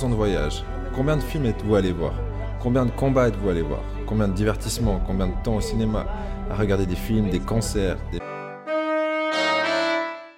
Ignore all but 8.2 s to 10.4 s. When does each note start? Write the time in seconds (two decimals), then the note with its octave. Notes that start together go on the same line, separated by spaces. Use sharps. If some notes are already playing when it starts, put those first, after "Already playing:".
Already playing: D3 G3 B3 D4
8.66 D#4
9.32 A2 F#3 A#3 C#4 D#4
9.64 D4 E4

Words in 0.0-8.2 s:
ans de voyage. Combien de films êtes-vous allé voir? Combien de combats êtes-vous allé voir? Combien de divertissements? Combien de temps au cinéma À regarder des films, des concerts, des